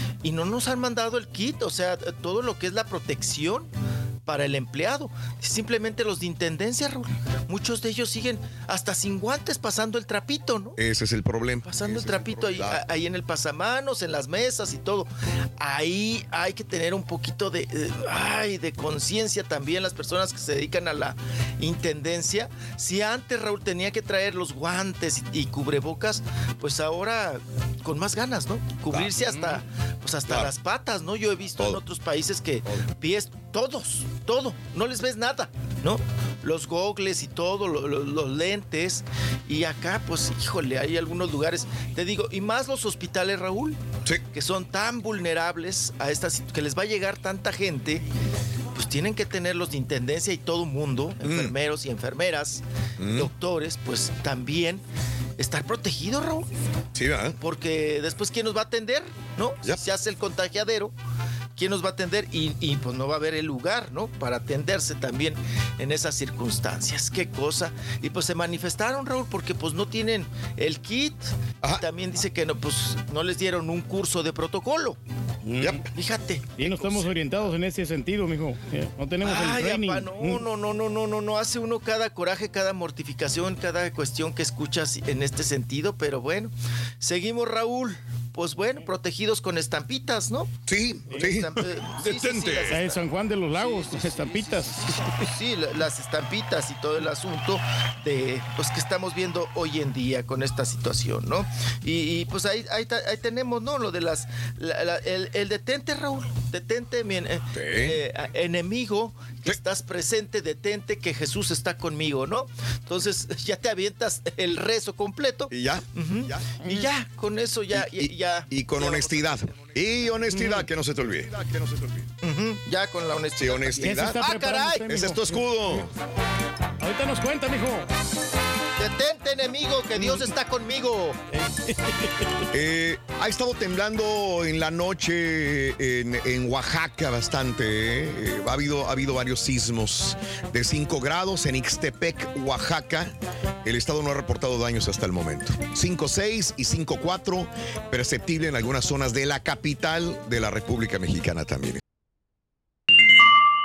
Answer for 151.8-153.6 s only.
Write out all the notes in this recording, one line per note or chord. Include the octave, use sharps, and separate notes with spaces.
F7
C7
F#7
D6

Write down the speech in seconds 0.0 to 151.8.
y no nos han mandado el kit, o sea, todo lo que es la protección para el empleado. Simplemente los de intendencia, Raúl, muchos de ellos siguen hasta sin guantes pasando el trapito, ¿no? Ese es el problema. Pasando el trapito ahí, ahí en el pasamanos, en las mesas y todo. Ahí hay que tener un poquito de, eh, ay, de conciencia también las personas que se dedican a la intendencia. Si antes Raúl tenía que traer los guantes y, y cubrebocas, pues ahora con más ganas, ¿no? Cubrirse hasta, pues hasta Claro. las patas, ¿no? Yo he visto en otros países que pies, todos, todo, no les ves nada, ¿no? Los gogles y todo, lo- lo- los lentes. Y acá, pues, híjole, hay algunos lugares, te digo, y más los hospitales, Raúl, que son tan vulnerables a esta situ- que les va a llegar tanta gente, pues tienen que tener los de intendencia y todo mundo, enfermeros y enfermeras, doctores, pues también estar protegidos, Raúl. Sí, ¿verdad? Porque después, ¿quién nos va a atender? ¿No? Si se hace el contagiadero, ¿quién nos va a atender? Y, y, pues no va a haber el lugar, ¿no? Para atenderse también en esas circunstancias. Qué cosa. Y pues se manifestaron, Raúl, porque pues no tienen el kit. Y también dice que no, pues no les dieron un curso de protocolo. Fíjate. Y no estamos orientados en ese sentido, mijo. Eh, No tenemos Ay, el training. no, no, no, no, no, no, no. Hace uno cada coraje, cada mortificación, cada cuestión que escuchas en este sentido, pero bueno. Seguimos, Raúl. Pues bueno, protegidos con estampitas, ¿no? Sí, sí. Detente. Eh, San Juan de los Lagos, estampitas. Sí, la- las estampitas y todo el asunto de pues que estamos viendo hoy en día con esta situación, ¿no? Y, y, pues ahí, ahí, tenemos, ¿no? Lo de las la- la- el, el detente, Raúl, detente, mi en- eh, eh, enemigo, estás presente, detente, que Jesús está conmigo, ¿no? Entonces ya te avientas el rezo completo. Y ya. Y ya, con eso ya, ya, ya- Y con honestidad. Y honestidad, que no se te olvide. Ujú, ya con la honestidad. Sí, honestidad. ¡Ah, caray! Ese es tu escudo. Ahorita nos cuenta, mijo. Detente, enemigo, que Dios está conmigo. Eh, ha estado temblando en la noche en, en Oaxaca bastante. ¿eh? Ha, habido, ha habido varios sismos de 5 grados en Ixtepec, Oaxaca. El estado no ha reportado daños hasta el momento. 5.6 y 5.4 perceptible en algunas zonas de la capital de la República Mexicana también.